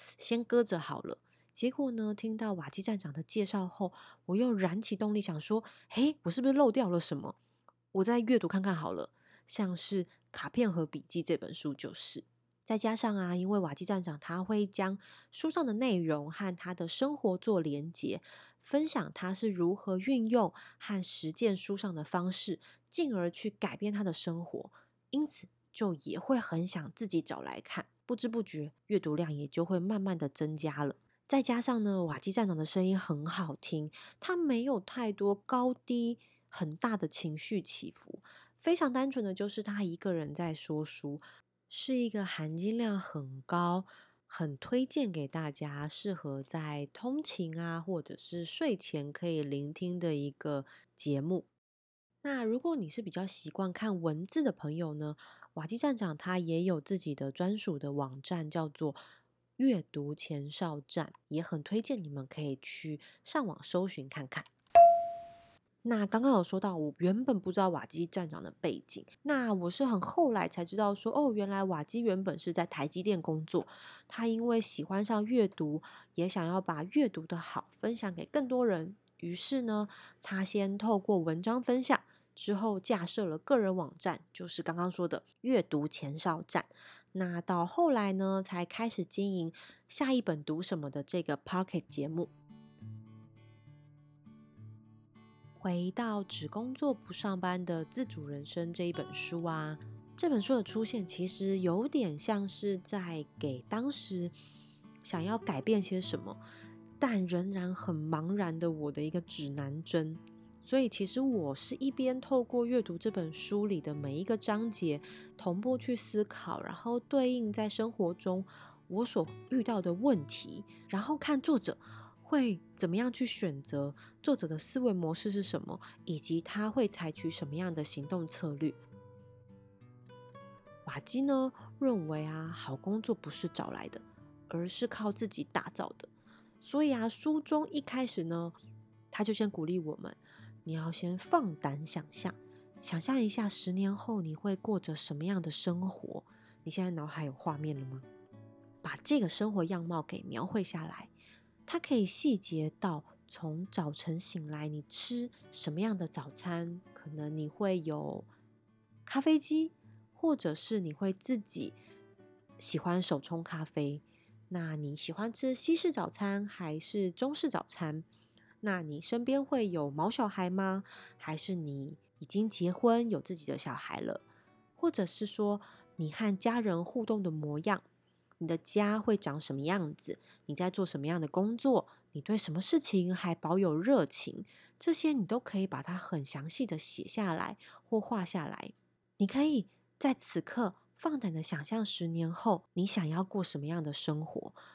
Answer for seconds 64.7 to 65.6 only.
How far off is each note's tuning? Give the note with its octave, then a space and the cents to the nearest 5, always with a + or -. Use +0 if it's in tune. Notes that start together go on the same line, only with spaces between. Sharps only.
F5 -35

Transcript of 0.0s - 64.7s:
先搁着好了。结果呢？听到瓦基站长的介绍后，我又燃起动力，想说：“嘿，我是不是漏掉了什么？我再阅读看看好了。”像是《卡片和笔记》这本书就是。再加上啊，因为瓦基站长他会将书上的内容和他的生活做连结，分享他是如何运用和实践书上的方式，进而去改变他的生活。因此，就也会很想自己找来看，不知不觉阅读量也就会慢慢的增加了。再加上呢，瓦基站长的声音很好听，他没有太多高低很大的情绪起伏，非常单纯的就是他一个人在说书，是一个含金量很高、很推荐给大家，适合在通勤啊或者是睡前可以聆听的一个节目。那如果你是比较习惯看文字的朋友呢，瓦基站长他也有自己的专属的网站，叫做。阅读前哨站也很推荐你们可以去上网搜寻看看。